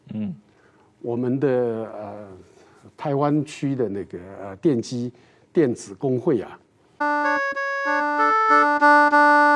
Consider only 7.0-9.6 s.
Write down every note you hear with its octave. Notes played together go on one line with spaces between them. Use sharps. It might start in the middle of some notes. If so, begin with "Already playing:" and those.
Already playing: D4
C#5
C#5
D4
A4
D4
D4
D4